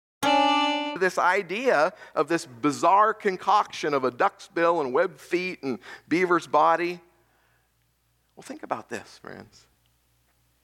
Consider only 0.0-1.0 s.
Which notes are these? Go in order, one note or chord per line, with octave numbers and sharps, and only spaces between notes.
C#4 D4 D5